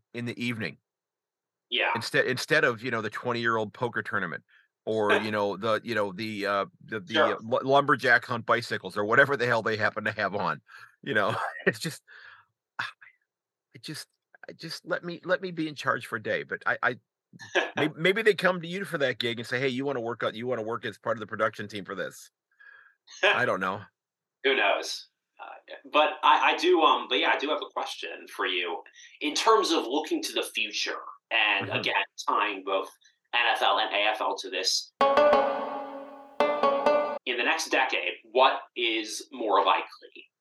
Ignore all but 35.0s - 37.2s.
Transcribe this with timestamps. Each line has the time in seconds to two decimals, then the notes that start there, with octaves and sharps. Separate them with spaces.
35.01 C#4
35.17 D4
35.33 C#4
36.40 D4
36.63 C#4
36.86 D4